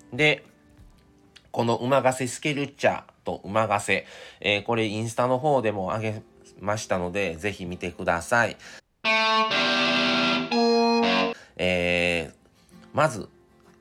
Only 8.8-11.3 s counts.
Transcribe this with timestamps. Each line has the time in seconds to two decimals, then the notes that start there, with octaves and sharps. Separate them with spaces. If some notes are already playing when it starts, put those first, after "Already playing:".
9.05 A3
9.51 E2 G3
10.52 A#3 G#5
11.03 F#2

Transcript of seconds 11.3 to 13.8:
えー、まず、